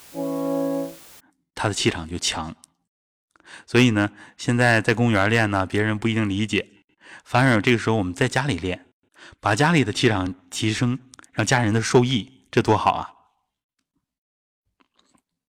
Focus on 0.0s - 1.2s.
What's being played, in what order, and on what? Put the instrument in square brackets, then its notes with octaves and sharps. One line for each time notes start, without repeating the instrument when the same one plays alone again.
[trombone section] E3 C#4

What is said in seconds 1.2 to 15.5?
他的气场就强。所以呢，现在在公园练呢，别人不一定理解，反而这个时候我们在家里练，把家里的气场提升，让家人的受益，这多好啊！